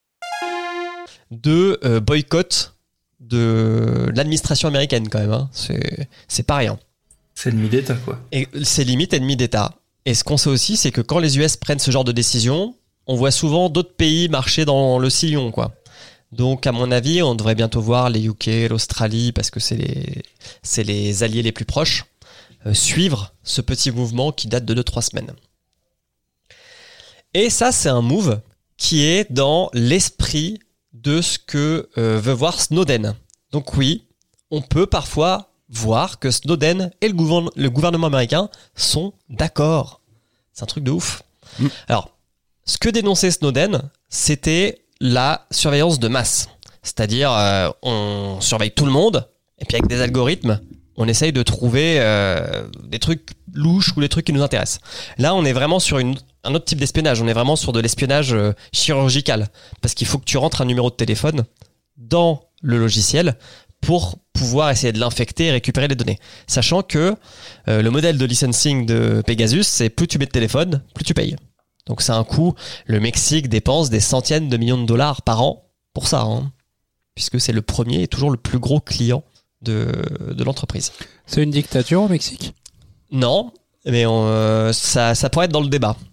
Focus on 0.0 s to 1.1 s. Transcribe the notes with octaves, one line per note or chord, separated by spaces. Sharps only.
F5
G#5
F4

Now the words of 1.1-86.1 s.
de euh, boycott de l'administration américaine quand même. Hein. C'est pas rien. C'est l'ennemi d'État, quoi. Et c'est limite ennemi d'État. Et ce qu'on sait aussi, c'est que quand les US prennent ce genre de décision, on voit souvent d'autres pays marcher dans le sillon, quoi. Donc, à mon avis, on devrait bientôt voir les UK, l'Australie, parce que c'est les, c'est les alliés les plus proches, euh, suivre ce petit mouvement qui date de 2-3 semaines. Et ça, c'est un move qui est dans l'esprit de ce que euh, veut voir Snowden. Donc oui, on peut parfois voir que Snowden et le, le gouvernement américain sont d'accord. C'est un truc de ouf. Mm. Alors, ce que dénonçait Snowden, c'était la surveillance de masse. C'est-à-dire, euh, on surveille tout le monde, et puis avec des algorithmes, on essaye de trouver euh, des trucs louches ou des trucs qui nous intéressent. Là, on est vraiment sur une, un autre type d'espionnage. On est vraiment sur de l'espionnage euh, chirurgical. Parce qu'il faut que tu rentres un numéro de téléphone dans le logiciel pour pouvoir essayer de l'infecter et récupérer les données. Sachant que euh, le modèle de licensing de Pegasus, c'est plus tu mets de téléphone, plus tu payes. Donc c'est un coût. Le Mexique dépense des centaines de millions de dollars par an pour ça, hein, puisque c'est le premier et toujours le plus gros client de, de l'entreprise. C'est une dictature au Mexique? Non, mais on, euh, ça, ça pourrait être dans le débat